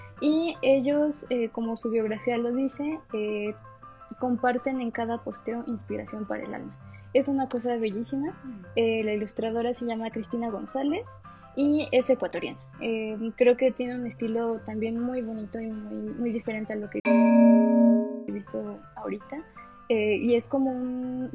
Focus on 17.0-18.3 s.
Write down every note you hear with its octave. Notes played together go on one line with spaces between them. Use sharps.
A#3 C4 G#4 D5 D#5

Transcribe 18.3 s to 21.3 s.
he visto ahorita. y es como un.